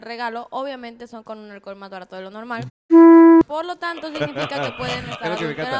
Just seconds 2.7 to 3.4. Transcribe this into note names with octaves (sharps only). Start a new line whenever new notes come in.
E4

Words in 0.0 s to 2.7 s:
regalo, obviamente son con un alcohol más barato de lo normal.